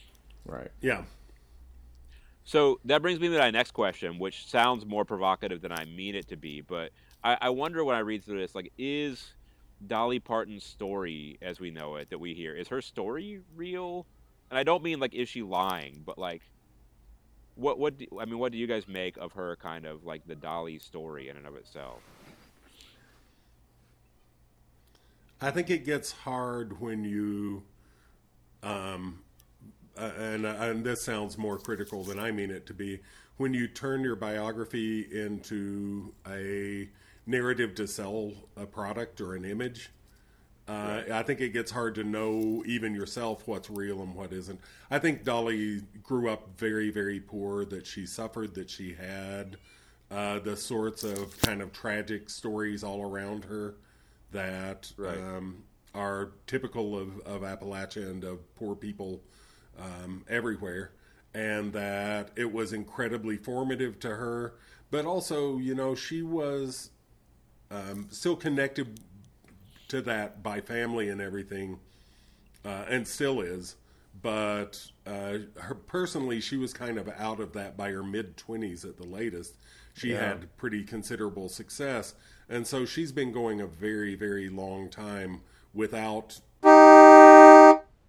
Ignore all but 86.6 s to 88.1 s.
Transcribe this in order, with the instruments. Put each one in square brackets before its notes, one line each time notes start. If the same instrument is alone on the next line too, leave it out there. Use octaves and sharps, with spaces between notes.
[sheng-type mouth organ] D#4 G4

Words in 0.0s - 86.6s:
right Yeah. so that brings me to my next question, which sounds more provocative than I mean it to be. But I, I wonder when I read through this, like, is Dolly Parton's story, as we know it, that we hear, is her story real? And I don't mean like, is she lying? But like, what what do, I mean, what do you guys make of her kind of like the Dolly story in and of itself? I think it gets hard when you, um, uh, and and this sounds more critical than I mean it to be. When you turn your biography into a narrative to sell a product or an image, uh, I think it gets hard to know even yourself what's real and what isn't. I think Dolly grew up very, very poor. That she suffered. That she had uh, the sorts of kind of tragic stories all around her that Right. um, are typical of, of Appalachia and of poor people um, everywhere. And that it was incredibly formative to her, but also, you know, she was um, still connected to that by family and everything, uh, and still is. But uh, her personally, she was kind of out of that by her mid twenties at the latest. She Yeah. had pretty considerable success, and so she's been going a very, very long time without